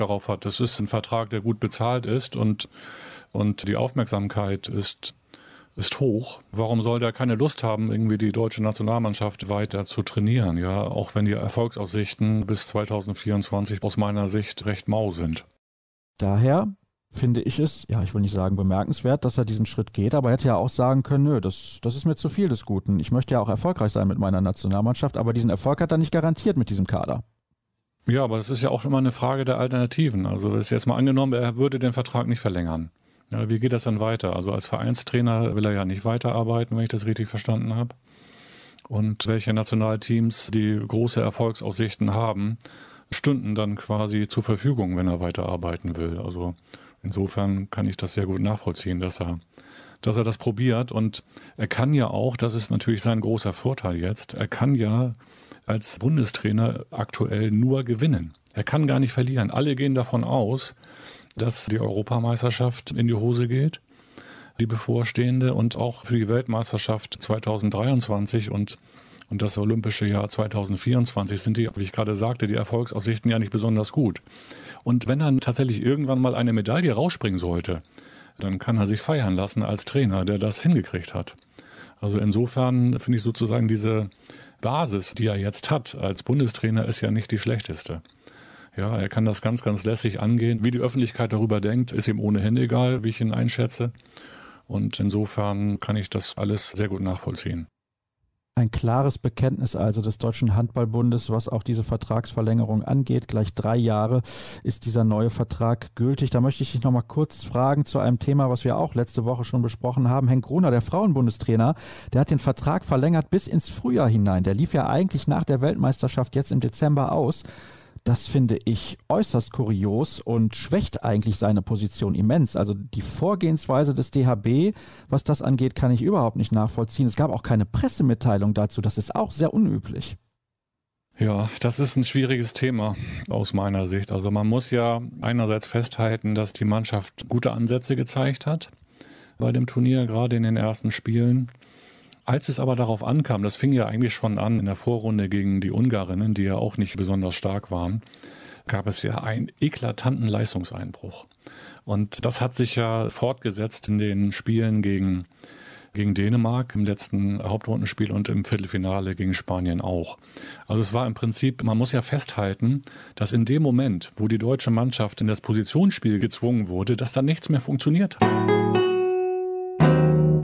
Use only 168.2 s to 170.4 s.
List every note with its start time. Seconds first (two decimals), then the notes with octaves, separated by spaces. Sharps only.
168.22 A2 F#3 A3 F#4
168.48 G#4
168.75 F#4
169.80 D#2 D#3 F#3 C4